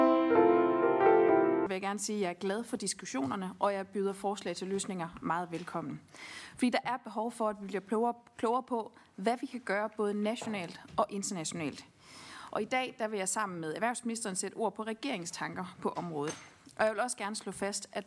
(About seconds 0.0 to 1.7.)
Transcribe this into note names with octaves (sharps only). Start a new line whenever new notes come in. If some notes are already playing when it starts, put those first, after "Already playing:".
Already playing: C4 E4
A#4
F4 A4
G4 A#4
G4
F4 A4
E4 G4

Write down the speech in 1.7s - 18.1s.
vil jeg gerne sige, at jeg er glad for diskussionerne, og jeg byder forslag til løsninger meget velkommen. Fordi der er behov for, at vi bliver klogere, klogere på, hvad vi kan gøre både nationalt og internationalt. Og i dag der vil jeg sammen med erhvervsministeren sætte ord på regeringstanker på området. Og jeg vil også gerne slå fast, at